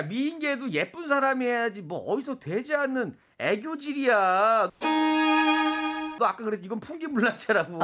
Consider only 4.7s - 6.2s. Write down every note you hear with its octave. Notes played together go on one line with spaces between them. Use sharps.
D#4 G#5